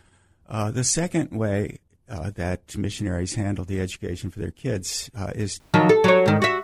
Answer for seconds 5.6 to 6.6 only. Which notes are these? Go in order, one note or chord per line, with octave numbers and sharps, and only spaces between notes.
D#3 F3 F#3
A4
F#3 C#5
G#2 D#3
F#4 E5